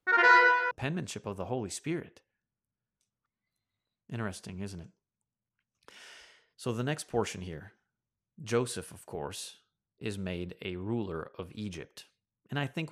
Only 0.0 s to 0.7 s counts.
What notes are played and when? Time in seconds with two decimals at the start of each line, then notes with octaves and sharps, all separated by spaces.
0.07 F#4
0.12 A#4
0.18 F4
0.23 B4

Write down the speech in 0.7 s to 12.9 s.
penmanship of the Holy Spirit. Interesting, isn't it? So, the next portion here Joseph, of course, is made a ruler of Egypt. And I think